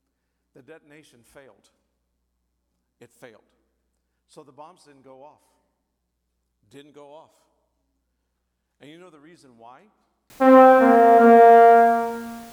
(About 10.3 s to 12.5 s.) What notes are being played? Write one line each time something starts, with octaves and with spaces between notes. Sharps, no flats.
C4
A#3
A#3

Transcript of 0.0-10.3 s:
The detonation failed. It failed. So the bombs didn't go off. Didn't go off. And you know the reason why?